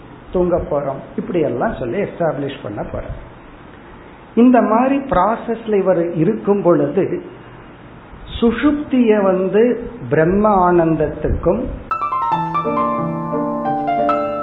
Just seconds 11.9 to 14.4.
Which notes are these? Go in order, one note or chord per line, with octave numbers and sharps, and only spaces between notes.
E6
D6
C6
A#5
E3 A5
D6
A#3 D4
C6
E3
A#3 D4
D3 G5
F5
A3 D4
E6